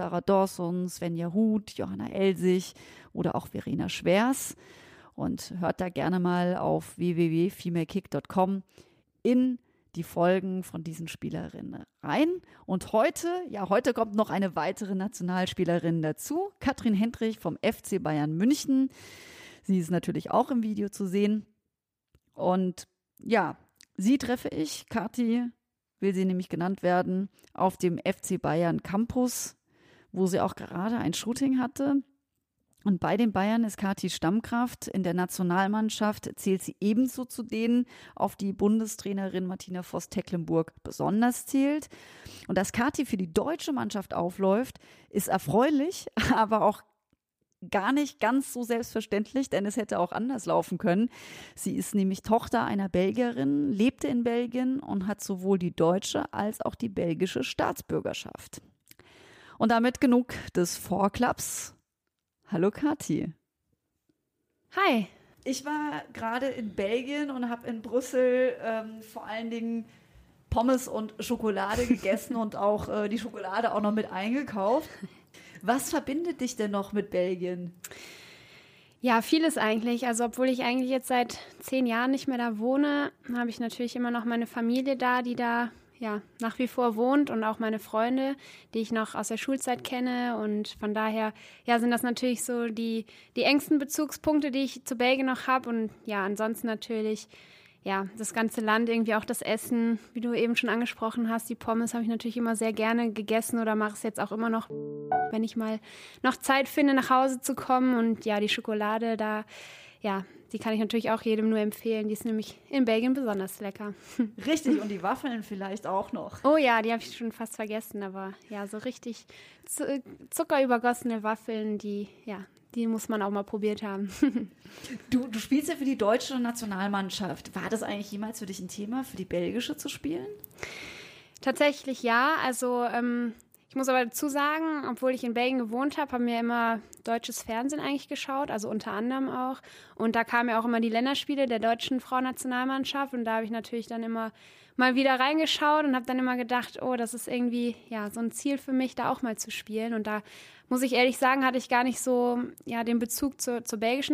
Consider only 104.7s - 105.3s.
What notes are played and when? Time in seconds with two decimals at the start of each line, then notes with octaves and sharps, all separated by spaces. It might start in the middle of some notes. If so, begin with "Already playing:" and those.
Already playing: D3 A3
105.12 F#5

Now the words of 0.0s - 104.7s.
Sarah Dawson, Svenja Huth, Johanna Elsig oder auch Verena Schwers und hört da gerne mal auf www.femalekick.com in die Folgen von diesen Spielerinnen rein. Und heute, ja, heute kommt noch eine weitere Nationalspielerin dazu, Katrin Hendrich vom FC Bayern München. Sie ist natürlich auch im Video zu sehen. Und ja, sie treffe ich, Kathi will sie nämlich genannt werden, auf dem FC Bayern Campus, wo sie auch gerade ein Shooting hatte. Und bei den Bayern ist Kathi Stammkraft. In der Nationalmannschaft zählt sie ebenso zu denen, auf die Bundestrainerin Martina Voss-Tecklenburg besonders zählt. Und dass Kathi für die deutsche Mannschaft aufläuft, ist erfreulich, aber auch gar nicht ganz so selbstverständlich, denn es hätte auch anders laufen können. Sie ist nämlich Tochter einer Belgierin, lebte in Belgien und hat sowohl die deutsche als auch die belgische Staatsbürgerschaft. Und damit genug des Vorklaps. Hallo Kathi. Hi. Ich war gerade in Belgien und habe in Brüssel ähm, vor allen Dingen Pommes und Schokolade gegessen und auch äh, die Schokolade auch noch mit eingekauft. Was verbindet dich denn noch mit Belgien? Ja, vieles eigentlich. Also obwohl ich eigentlich jetzt seit zehn Jahren nicht mehr da wohne, habe ich natürlich immer noch meine Familie da, die da ja nach wie vor wohnt und auch meine Freunde, die ich noch aus der Schulzeit kenne. Und von daher ja sind das natürlich so die die engsten Bezugspunkte, die ich zu Belgien noch habe. Und ja, ansonsten natürlich ja, das ganze Land, irgendwie auch das Essen, wie du eben schon angesprochen hast, die Pommes habe ich natürlich immer sehr gerne gegessen oder mache es jetzt auch immer noch,